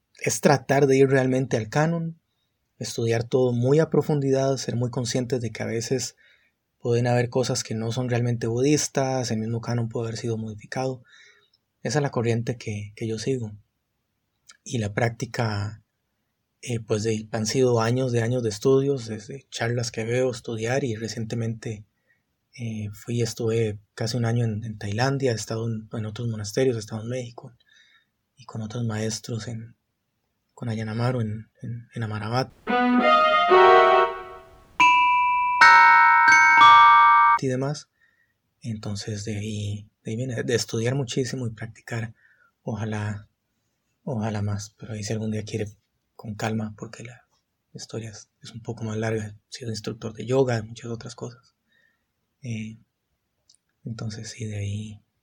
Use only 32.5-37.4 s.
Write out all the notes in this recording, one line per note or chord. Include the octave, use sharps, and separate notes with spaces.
B3
D#5 F5
F#4 G4 A#4 D#5 E5 G5
B5 D7 E7
A#5 E6 F#6 G6 A#6 C#7
G6 C#7
A#5 D6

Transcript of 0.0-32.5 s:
es tratar de ir realmente al canon, estudiar todo muy a profundidad, ser muy conscientes de que a veces pueden haber cosas que no son realmente budistas, el mismo canon puede haber sido modificado. Esa es la corriente que, yo sigo. Y la práctica, eh, pues de, han sido años de años de estudios, desde charlas que veo, estudiar y recientemente eh, fui, estuve casi un año en, Tailandia, he estado en, en, otros monasterios, he estado en México y con otros maestros en, con Ayanamaru en, en, en